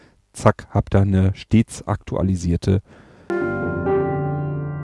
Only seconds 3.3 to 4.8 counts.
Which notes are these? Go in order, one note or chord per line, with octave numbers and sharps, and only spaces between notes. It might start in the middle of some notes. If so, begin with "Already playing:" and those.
Already playing: G3 F4
G1
F2
D3 G4
D3